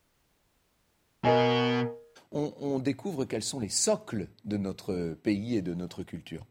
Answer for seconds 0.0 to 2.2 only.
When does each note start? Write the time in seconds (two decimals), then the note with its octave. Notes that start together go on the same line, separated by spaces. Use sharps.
1.25 B2 B3 A#4 D#5 G#5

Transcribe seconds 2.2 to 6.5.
On, découvre quels sont les socles de notre pays et de notre culture.